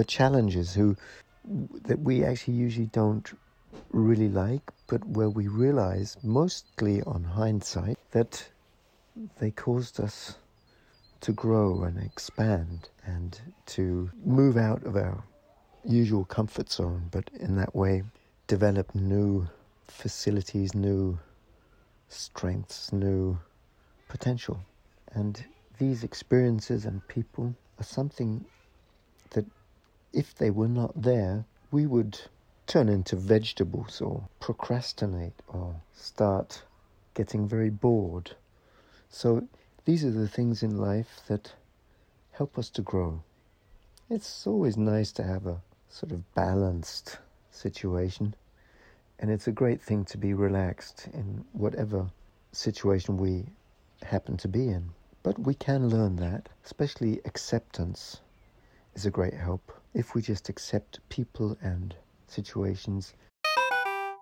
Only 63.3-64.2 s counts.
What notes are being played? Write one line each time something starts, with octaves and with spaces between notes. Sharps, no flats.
D#5
C5 B5
B4 G5
G4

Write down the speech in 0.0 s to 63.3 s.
challenges who that we actually usually don't really like, but where we realize, mostly on hindsight, that they caused us to grow and expand and to move out of our usual comfort zone, but in that way develop new facilities, new strengths, new potential. And these experiences and people are something that, if they were not there, we would turn into vegetables or procrastinate or start getting very bored. So, these are the things in life that help us to grow. It's always nice to have a sort of balanced situation, and it's a great thing to be relaxed in whatever situation we happen to be in. But we can learn that, especially acceptance is a great help. If we just accept people and situations